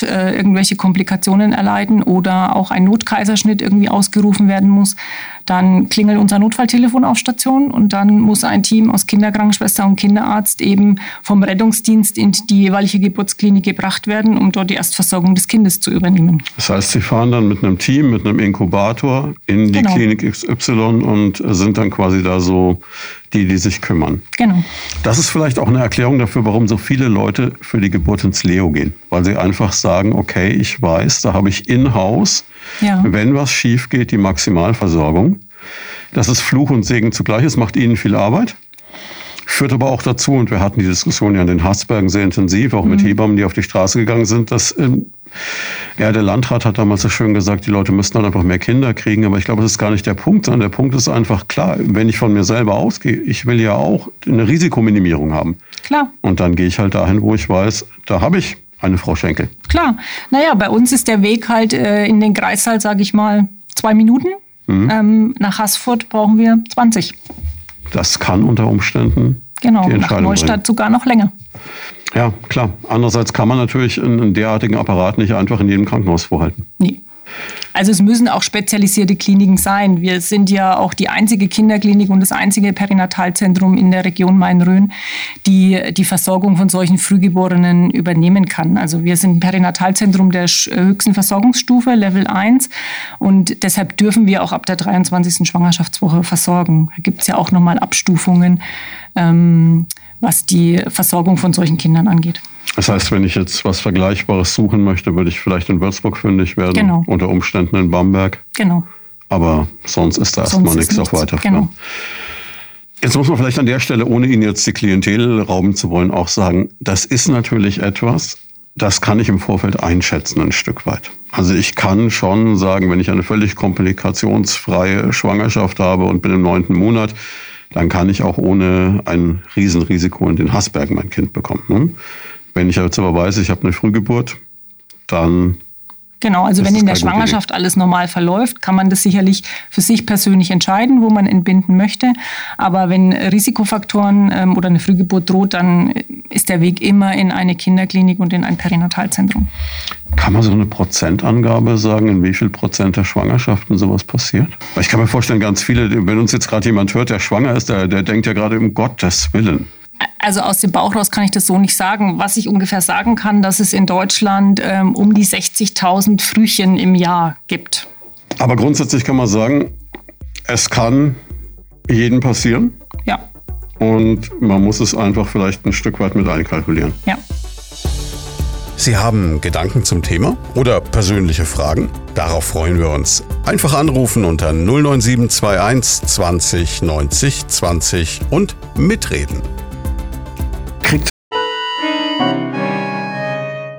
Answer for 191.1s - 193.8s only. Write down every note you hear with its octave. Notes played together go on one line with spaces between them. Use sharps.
A4 B4 A#5 B5
D4 D#4
C3 E3 C#5 F#5
D#3 G3 C#4 G#5
C#3 D#5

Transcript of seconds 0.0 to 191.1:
äh, irgendwelche Komplikationen erleiden oder auch ein Notkaiserschnitt irgendwie ausgerufen werden muss, dann klingelt unser Notfalltelefon auf Station und dann muss ein Team aus Kinderkrankenschwester und Kinderarzt eben vom Rettungsdienst in die jeweilige Geburtsklinik gebracht werden, um dort die Erstversorgung des Kindes zu übernehmen. Das heißt, Sie fahren dann mit einem Team, mit einem Inkubator in die genau. Klinik XY und sind dann quasi da so die, die sich kümmern. Genau. Das ist vielleicht auch eine Erklärung dafür, warum so viele Leute für die Geburt ins Leo gehen. Weil sie einfach sagen, okay, ich weiß, da habe ich in-house, ja. wenn was schief geht, die Maximalversorgung. Das ist Fluch und Segen zugleich. Es macht ihnen viel Arbeit. Führt aber auch dazu, und wir hatten die Diskussion ja in den Harzbergen sehr intensiv, auch mit mhm. Hebammen, die auf die Straße gegangen sind, dass ähm, ja, der Landrat hat damals so schön gesagt, die Leute müssten dann einfach mehr Kinder kriegen. Aber ich glaube, das ist gar nicht der Punkt, sondern der Punkt ist einfach klar, wenn ich von mir selber ausgehe, ich will ja auch eine Risikominimierung haben. Klar. Und dann gehe ich halt dahin, wo ich weiß, da habe ich eine Frau Schenkel. Klar. Naja, bei uns ist der Weg halt äh, in den Kreissaal, sage ich mal, zwei Minuten. Mhm. Ähm, nach Haßfurt brauchen wir 20. Das kann unter Umständen. Genau, nach Neustadt bringen. sogar noch länger. Ja, klar. Andererseits kann man natürlich einen derartigen Apparat nicht einfach in jedem Krankenhaus vorhalten. Nee. Also es müssen auch spezialisierte Kliniken sein. Wir sind ja auch die einzige Kinderklinik und das einzige Perinatalzentrum in der Region Main-Rhön, die die Versorgung von solchen Frühgeborenen übernehmen kann. Also wir sind ein Perinatalzentrum der höchsten Versorgungsstufe, Level 1. Und deshalb dürfen wir auch ab der 23. Schwangerschaftswoche versorgen. Da gibt es ja auch nochmal Abstufungen. Ähm, was die Versorgung von solchen Kindern angeht. Das heißt, wenn ich jetzt was Vergleichbares suchen möchte, würde ich vielleicht in Würzburg fündig werden, genau. unter Umständen in Bamberg. Genau. Aber sonst ist da erstmal nichts auf weiterführen. Genau. Jetzt muss man vielleicht an der Stelle, ohne Ihnen jetzt die Klientel rauben zu wollen, auch sagen, das ist natürlich etwas, das kann ich im Vorfeld einschätzen ein Stück weit. Also ich kann schon sagen, wenn ich eine völlig komplikationsfreie Schwangerschaft habe und bin im neunten Monat, dann kann ich auch ohne ein Riesenrisiko in den Hassberg mein Kind bekommen. Ne? Wenn ich jetzt aber weiß, ich habe eine Frühgeburt, dann Genau, also wenn in der Schwangerschaft alles normal verläuft, kann man das sicherlich für sich persönlich entscheiden, wo man entbinden möchte. Aber wenn Risikofaktoren ähm, oder eine Frühgeburt droht, dann ist der Weg immer in eine Kinderklinik und in ein Perinatalzentrum. Kann man so eine Prozentangabe sagen, in wie viel Prozent der Schwangerschaften sowas passiert? Weil ich kann mir vorstellen, ganz viele, wenn uns jetzt gerade jemand hört, der schwanger ist, der, der denkt ja gerade um Gottes Willen. Also aus dem Bauch raus kann ich das so nicht sagen. Was ich ungefähr sagen kann, dass es in Deutschland ähm, um die 60.000 Frühchen im Jahr gibt. Aber grundsätzlich kann man sagen, es kann jedem passieren. Und man muss es einfach vielleicht ein Stück weit mit einkalkulieren. Ja. Sie haben Gedanken zum Thema oder persönliche Fragen? Darauf freuen wir uns. Einfach anrufen unter 09721 20 90 20 und mitreden. Kriegt